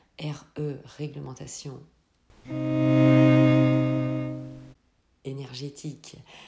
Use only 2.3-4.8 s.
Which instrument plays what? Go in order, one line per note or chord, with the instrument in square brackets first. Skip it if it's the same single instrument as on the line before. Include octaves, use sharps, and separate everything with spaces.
[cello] C3 D#4